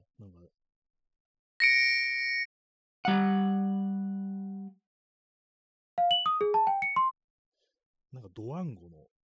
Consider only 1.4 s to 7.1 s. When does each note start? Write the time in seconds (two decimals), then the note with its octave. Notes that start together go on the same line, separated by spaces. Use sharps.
1.60 A#6 C#7 D7
3.05 G3 F#5
5.98 F5
6.11 F#7
6.26 D#6
6.41 G#4
6.54 A5
6.67 G5
6.82 C#7
6.96 C6